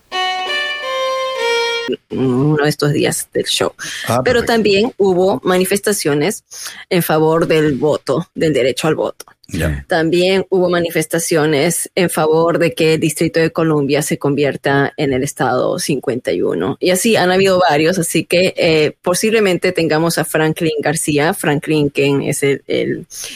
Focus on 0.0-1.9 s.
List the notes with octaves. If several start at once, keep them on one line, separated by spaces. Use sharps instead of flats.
F#4
D5
C5
A#4